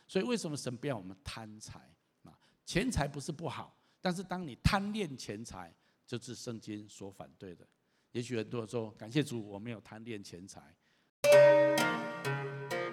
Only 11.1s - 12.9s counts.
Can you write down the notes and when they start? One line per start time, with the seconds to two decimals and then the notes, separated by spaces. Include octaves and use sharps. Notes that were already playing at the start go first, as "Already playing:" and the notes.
11.24 D4
11.32 C#3 D#4
11.78 F3 A#3
12.25 C#3
12.71 F3 A#3